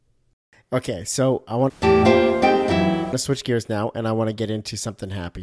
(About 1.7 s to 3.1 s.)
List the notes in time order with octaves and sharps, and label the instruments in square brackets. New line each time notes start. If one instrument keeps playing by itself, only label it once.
[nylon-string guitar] E2 A2 E3 G4 A5
A#3 F4 G4 C5 E5 A5
G#3 C4 D#4 G4 A4 G5
E3 F#3 E4 E5